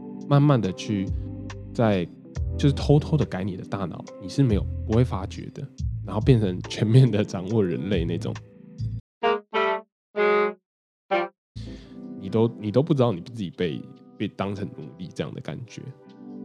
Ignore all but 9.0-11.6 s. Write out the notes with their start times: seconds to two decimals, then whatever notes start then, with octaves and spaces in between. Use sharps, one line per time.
9.22 G#3 A#3
9.54 G3 A3
10.17 F#3 G#3
11.11 F3 G3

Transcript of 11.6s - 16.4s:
你都你都不知道你自己被被当成奴隶这样的感觉。